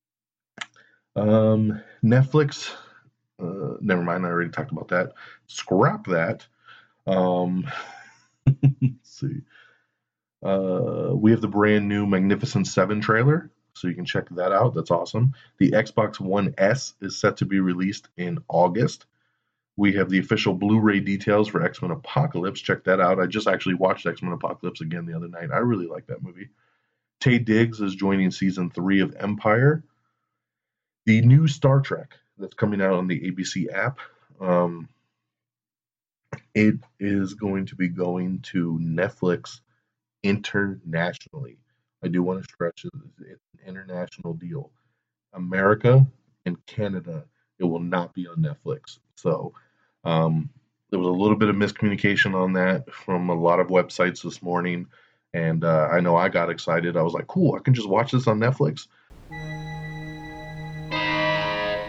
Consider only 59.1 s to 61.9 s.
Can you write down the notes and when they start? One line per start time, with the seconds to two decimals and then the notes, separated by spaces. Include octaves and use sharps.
59.29 D#3 G#5 B6
60.92 D#4 C5 D#5 B5